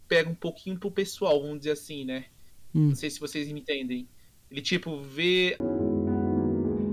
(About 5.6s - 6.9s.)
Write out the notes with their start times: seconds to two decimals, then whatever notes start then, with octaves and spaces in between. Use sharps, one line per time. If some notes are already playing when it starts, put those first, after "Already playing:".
Already playing: F#2 D#3 F#3 B3 C#4 E4 G#4
5.79 F#2 G#3
6.07 B3
6.22 D#3 F#3
6.36 A#3
6.65 C#2 G#3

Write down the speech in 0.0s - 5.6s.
pega um pouquinho pro pessoal, vamos dizer assim, né? Hum. Não sei se vocês me entendem. Ele, tipo, vê